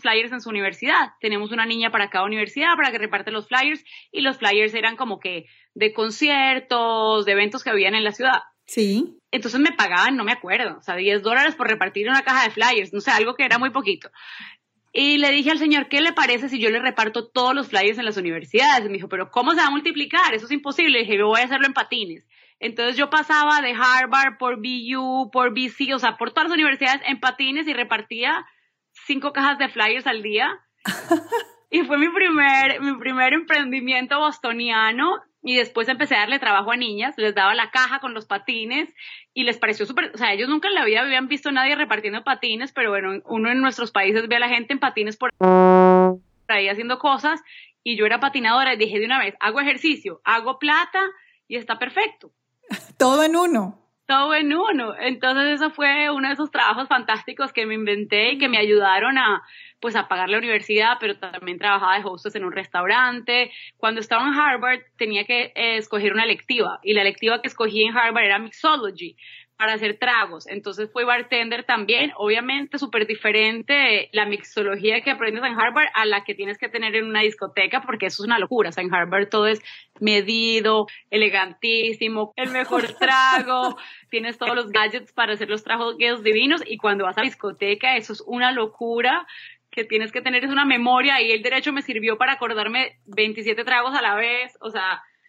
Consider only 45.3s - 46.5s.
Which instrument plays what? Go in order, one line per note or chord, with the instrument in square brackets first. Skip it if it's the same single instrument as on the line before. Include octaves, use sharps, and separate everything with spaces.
[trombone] F#3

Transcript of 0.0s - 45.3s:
flyers en su universidad. Tenemos una niña para cada universidad para que reparte los flyers y los flyers eran como que de conciertos, de eventos que habían en la ciudad. Sí. Entonces me pagaban, no me acuerdo, o sea, 10 dólares por repartir una caja de flyers, no sé, algo que era muy poquito. Y le dije al señor, ¿qué le parece si yo le reparto todos los flyers en las universidades? Y me dijo, pero ¿cómo se va a multiplicar? Eso es imposible. Le dije, yo voy a hacerlo en patines. Entonces yo pasaba de Harvard por BU, por BC, o sea, por todas las universidades en patines y repartía cinco cajas de flyers al día. y fue mi primer, mi primer emprendimiento bostoniano y después empecé a darle trabajo a niñas, les daba la caja con los patines y les pareció súper, o sea, ellos nunca en la vida habían visto a nadie repartiendo patines, pero bueno, uno en nuestros países ve a la gente en patines por